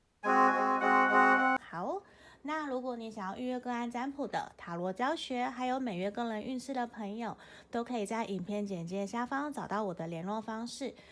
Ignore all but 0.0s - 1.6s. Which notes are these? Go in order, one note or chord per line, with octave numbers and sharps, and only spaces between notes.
G#3 C4 F#4 G#5
G#3 C4 F#4
G#3 C4 F#4 F#5
G#3 C4 F#4 F#5
C4 F#5